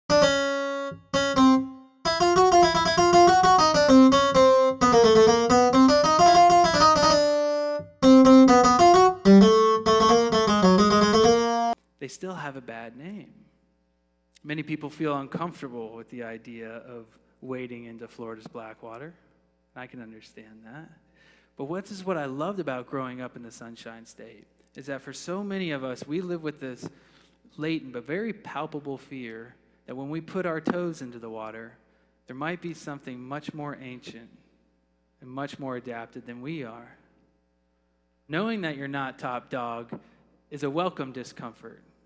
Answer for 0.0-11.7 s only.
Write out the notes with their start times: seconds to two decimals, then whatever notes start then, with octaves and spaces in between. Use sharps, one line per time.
0.10 D4
0.22 C#4
1.14 C#4
1.36 C4
2.05 E4
2.20 F4
2.36 F#4
2.52 F4
2.63 E4
2.75 E4
2.85 E4
2.98 F4
3.13 F4
3.27 F#4
3.44 F#4
3.59 D#4
3.74 D4
3.89 C4
4.12 C#4
4.35 C4
4.82 B3
4.92 A#3
5.04 A3
5.15 A3
5.27 A#3
5.50 B3
5.73 C4
5.89 D4
6.04 D#4
6.19 F4
6.26 E4
6.35 F4
6.50 F4
6.64 E4
6.74 D4
6.80 D#4
6.96 D4
7.03 D#4
7.10 D4
8.03 C4
8.25 C4
8.48 B3
8.64 B3
8.79 F4
8.94 F#4
9.26 G3
9.41 A3
9.86 A3
10.00 A3
10.09 A#3
10.32 A3
10.48 G#3
10.63 F#3
10.78 G#3
10.90 G#3
11.01 G#3
11.13 A3
11.24 A#3